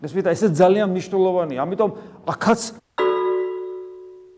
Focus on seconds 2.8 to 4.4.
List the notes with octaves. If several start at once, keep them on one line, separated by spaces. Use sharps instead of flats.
F#4 A4 D5 B5 E6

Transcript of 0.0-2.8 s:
ეს ვიტა ესე ძალიან მნიშვნელოვანია. ამიტომ აქაც